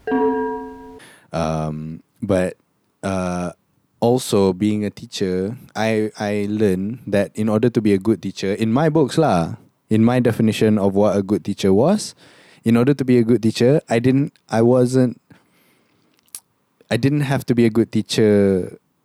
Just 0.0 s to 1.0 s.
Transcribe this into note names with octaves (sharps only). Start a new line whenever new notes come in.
C4 A4